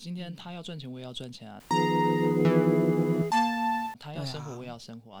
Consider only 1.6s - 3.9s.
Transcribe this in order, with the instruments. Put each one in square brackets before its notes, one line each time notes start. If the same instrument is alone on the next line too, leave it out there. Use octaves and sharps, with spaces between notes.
[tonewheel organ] D#3 F3 B3 [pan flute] G#4 [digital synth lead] A#5
[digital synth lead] E3
[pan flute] A#3 [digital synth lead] A5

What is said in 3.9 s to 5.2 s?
他要生活，我也要生活啊！